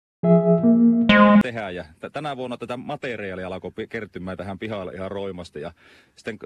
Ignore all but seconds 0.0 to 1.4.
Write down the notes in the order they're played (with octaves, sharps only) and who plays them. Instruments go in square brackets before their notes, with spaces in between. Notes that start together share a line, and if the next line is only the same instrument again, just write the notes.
[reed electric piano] F3 G#4 E5
A#3
[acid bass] G#3 [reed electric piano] C5 C6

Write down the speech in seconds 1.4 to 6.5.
tehdä. Ja tänä vuonna tätä materiaalia alkoi kertymään tähän pihalle ihan roimasti. Ja sitten